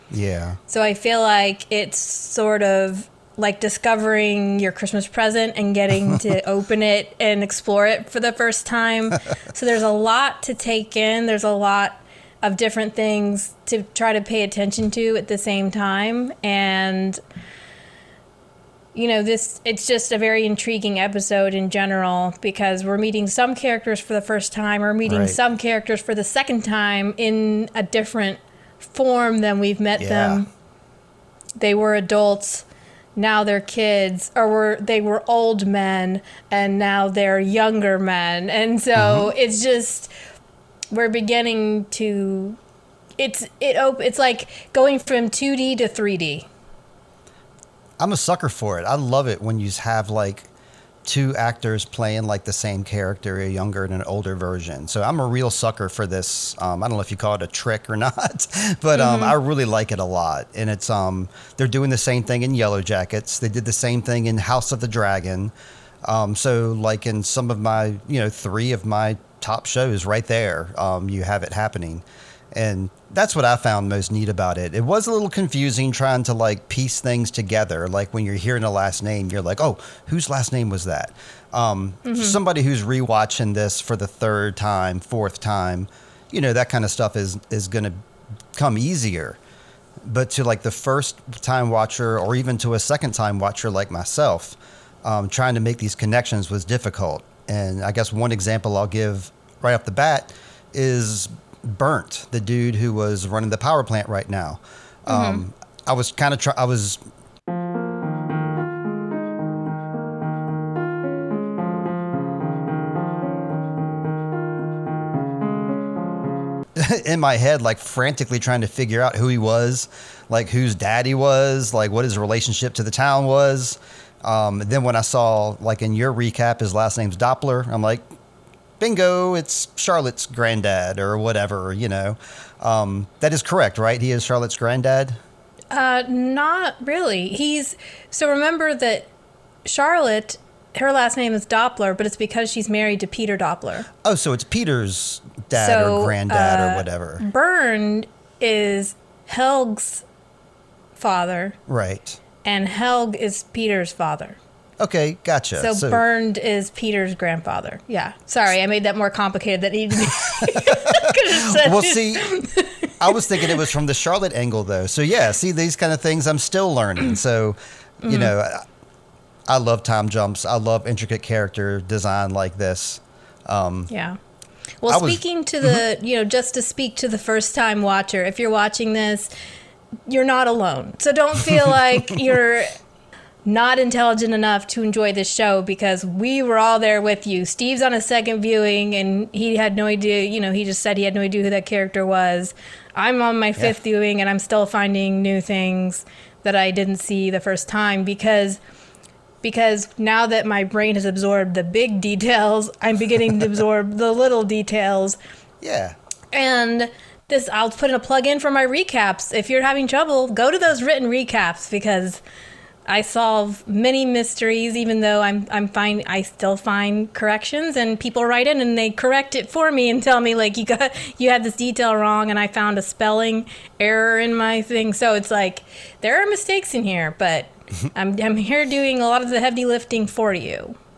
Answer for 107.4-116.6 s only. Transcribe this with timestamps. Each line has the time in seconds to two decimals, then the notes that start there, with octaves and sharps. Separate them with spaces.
107.48 F3
107.74 A#3
108.02 D#3
108.30 D#3
108.57 F4
108.84 G#3
109.11 D#4
109.39 D#3
109.66 D#3
109.94 A#3
110.22 D#3
110.48 D#3
110.76 F4
111.03 C#4
111.31 G#3
111.58 F3
111.86 F3
112.13 C#3
112.40 D#3
112.68 D#3
112.95 F3
113.22 C#4
113.50 D#3
113.77 D#3
114.04 D#3
114.32 F4
114.59 D#3
114.86 D#3
115.14 C#3
115.41 G#3
115.69 C#4
115.96 F3
116.24 C#3